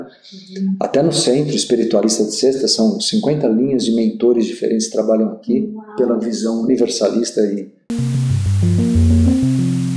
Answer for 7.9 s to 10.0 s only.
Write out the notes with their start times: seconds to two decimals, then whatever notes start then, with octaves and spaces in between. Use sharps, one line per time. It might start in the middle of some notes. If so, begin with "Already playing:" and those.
Already playing: A#3
7.99 C3
8.15 C3
8.30 G2
8.46 G2
8.63 F3
8.78 A#3
8.95 F2
9.10 A#3
9.26 C4
9.43 C3
9.59 F3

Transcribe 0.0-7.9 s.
Uhum. Até no Centro Espiritualista de Sexta, são 50 linhas de mentores diferentes que trabalham aqui Uau. pela visão universalista e